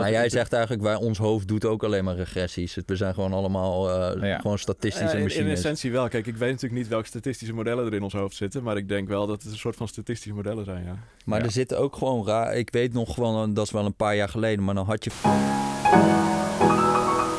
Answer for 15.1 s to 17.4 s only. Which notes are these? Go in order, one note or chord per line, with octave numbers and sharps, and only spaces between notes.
C#2 C#3 G#3 G#5
G#5
G#1 F#2 E3 G#3 F#5
E2 B2 G#3 G#5
D#6
E6
D#6
C#6
D#6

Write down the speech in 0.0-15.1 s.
maar jij zegt eigenlijk, wij, ons hoofd doet ook alleen maar regressies. We zijn gewoon allemaal eh, Ja. gewoon statistische Ja, in, in machines. essentie wel. Kijk, ik weet natuurlijk niet welke statistische modellen er in ons hoofd zitten, maar ik denk wel dat het een soort van statistische modellen zijn, ja. Maar Ja. er zitten ook gewoon raar. Ik weet nog gewoon, dat is wel een paar jaar geleden, maar dan had je